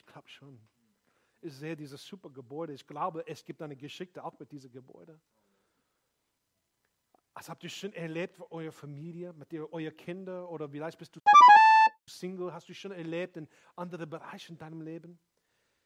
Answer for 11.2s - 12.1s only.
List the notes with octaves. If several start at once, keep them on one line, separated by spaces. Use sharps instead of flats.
G#5
D6
B5
G#5
A5